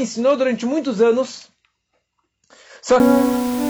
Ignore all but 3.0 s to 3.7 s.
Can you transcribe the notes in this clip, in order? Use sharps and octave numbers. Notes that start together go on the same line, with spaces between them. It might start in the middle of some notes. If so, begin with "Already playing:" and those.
Already playing: B3 C#4
D4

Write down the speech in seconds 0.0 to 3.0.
ensinou durante muitos anos. Só